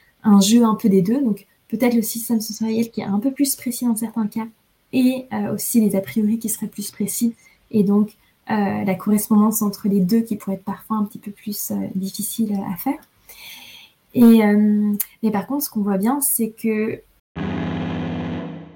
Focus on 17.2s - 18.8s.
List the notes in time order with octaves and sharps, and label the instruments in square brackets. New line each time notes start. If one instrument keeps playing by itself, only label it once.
[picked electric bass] E2 G2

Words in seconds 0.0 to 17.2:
un, jeu un peu des deux. Donc peut-être le système sensoriel qui est un peu plus précis dans certains cas et aussi les a priori qui seraient plus précis et donc la correspondance entre les deux qui pourrait être parfois un petit peu plus difficile à faire. Et mais par contre, ce qu'on voit bien, c'est que